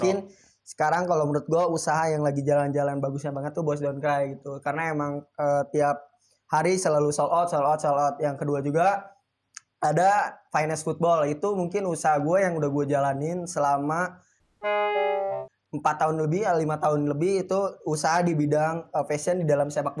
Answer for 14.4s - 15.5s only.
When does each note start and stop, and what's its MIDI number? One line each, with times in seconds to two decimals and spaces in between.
14.64 14.86 56
14.64 15.21 68
14.95 15.40 55
15.30 15.42 48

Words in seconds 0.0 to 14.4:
mungkin sekarang kalau menurut gue usaha yang lagi jalan-jalan bagusnya banget tuh Boys Don't Cry gitu. Karena emang uh, tiap hari selalu sold out, sold out, sold out. Yang kedua juga ada finance football itu mungkin usaha gue yang udah gue jalanin selama